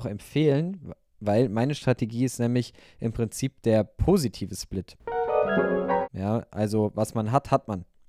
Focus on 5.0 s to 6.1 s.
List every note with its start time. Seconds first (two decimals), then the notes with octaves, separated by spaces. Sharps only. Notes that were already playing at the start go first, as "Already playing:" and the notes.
5.07 A#4 F#5
5.28 A4 B4 D5 D#5 F#5 D#6
5.45 G3 E5 F6 G#6
5.57 F#3 C4 G#4 B4 C#5
5.88 B4 C#5 G5 A#5 B5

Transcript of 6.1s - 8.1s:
Ja, also was man hat, hat man.